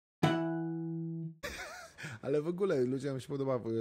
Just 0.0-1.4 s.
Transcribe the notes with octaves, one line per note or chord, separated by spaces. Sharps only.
E3 E4 F#5